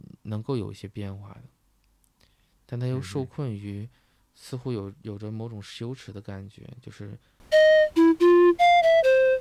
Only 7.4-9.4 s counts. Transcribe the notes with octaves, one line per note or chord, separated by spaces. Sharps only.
D#5
E4
F4
F5
E5
C5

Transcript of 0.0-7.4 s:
能够有一些变化的，但他又受困于，似乎有有着某种羞耻的感觉，就是